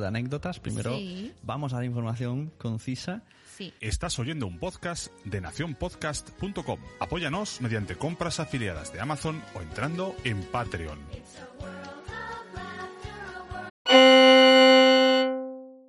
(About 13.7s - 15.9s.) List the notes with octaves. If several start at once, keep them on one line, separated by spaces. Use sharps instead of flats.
C4 F#6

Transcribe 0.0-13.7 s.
de anécdotas. Primero Sí. vamos a la información concisa. Sí. Estás oyendo un podcast de nacionpodcast.com. Apóyanos mediante compras afiliadas de Amazon o entrando en Patreon.